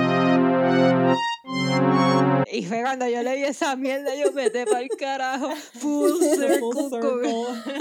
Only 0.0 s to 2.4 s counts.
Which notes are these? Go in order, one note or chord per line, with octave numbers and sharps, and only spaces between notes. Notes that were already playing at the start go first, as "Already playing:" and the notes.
Already playing: C3 F3 C4 D#5
F#5
A#5
C#3 F#3 C4 C6
C#6